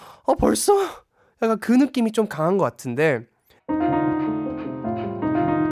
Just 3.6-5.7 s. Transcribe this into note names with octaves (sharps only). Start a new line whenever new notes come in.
C4 D#4
F4
D3 D#4
D3
A3
C4
C3
A2 F4
G3
C3 D#4
F4
D#3
D#4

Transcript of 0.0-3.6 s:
어 벌써 약간 그 느낌이 좀 강한 것 같은데